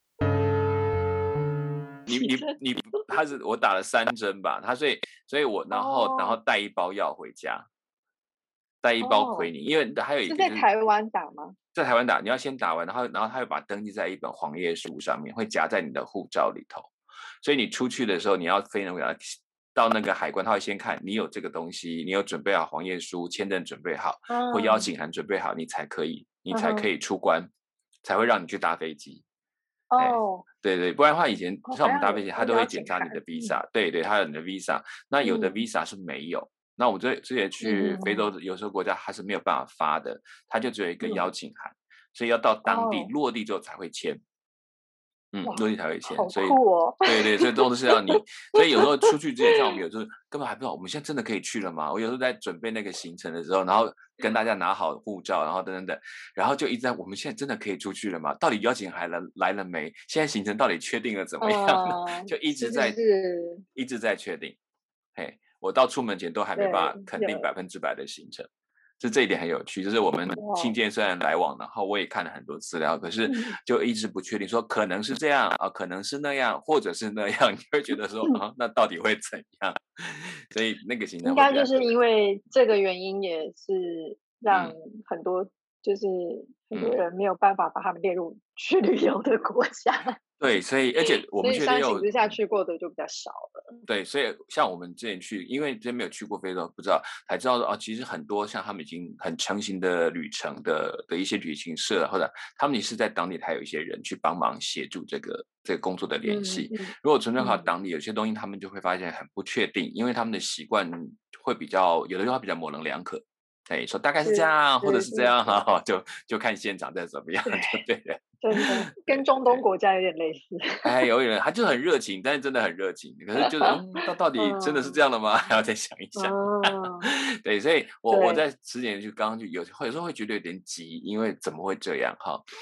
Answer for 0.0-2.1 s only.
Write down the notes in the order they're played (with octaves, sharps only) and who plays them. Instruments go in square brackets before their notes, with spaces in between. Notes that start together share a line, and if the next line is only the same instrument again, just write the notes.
[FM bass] G2 [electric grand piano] C#3 D#5 [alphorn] A4
[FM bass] F#2
D3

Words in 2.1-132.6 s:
你你你，他是我打了三针吧？他所以所以，我然后然后带一包药回家，带一包奎宁，因为还有一是在台湾打吗？在台湾打，你要先打完，然后然后他会把登记在一本黄页书上面，会夹在你的护照里头。所以你出去的时候，你要飞那个到那个海关，他会先看你有这个东西，你有准备好黄页书、签证准备好，或邀请函准备好，你才可以，你才可以出关，才会让你去搭飞机。哦，对对，不然的话，以前像我们搭飞机，他都会检查你的 visa，对对，他有你的 visa。那有的 visa 是没有，那我这之前去非洲，有时候国家他是没有办法发的，他就只有一个邀请函，所以要到当地落地之后才会签。嗯，落地才会签，所以对对，所以都是要你。所以有时候出去之前，像我们有时候根本还不知道，我们现在真的可以去了吗？我有时候在准备那个行程的时候，然后跟大家拿好护照，然后等等等，然后就一直在，我们现在真的可以出去了吗？到底邀请函来来了没？现在行程到底确定了怎么样？就一直在一直在确定。嘿，我到出门前都还没办法肯定百分之百的行程。是这一点很有趣，就是我们信件虽然来往，然后我也看了很多资料，可是就一直不确定说可能是这样啊，可能是那样，或者是那样， 你会觉得说啊，那到底会怎样？所以那个形象应该就是因为这个原因，也是让很多就是很多人没有办法把他们列入去旅游的国家。对，所以而且我们确定有之下去过的就比较少了。对，所以像我们之前去，因为之前没有去过非洲，不知道才知道说哦，其实很多像他们已经很成型的旅程的的一些旅行社，或者他们也是在当地，还有一些人去帮忙协助这个这个工作的联系。如果纯粹靠当地，有些东西他们就会发现很不确定，因为他们的习惯会比较有的时候比较模棱两可。哎，说大概是这样，或者是这样哈，就就看现场再怎么样， 就对了。真的跟中东国家有点类似。哎，有点，他就很热情，但是真的很热情。可是就是，到到底真的是这样的吗？还要再想一想。对，所以我我在之前就刚刚就有有时候会觉得有点急，因为怎么会这样哈？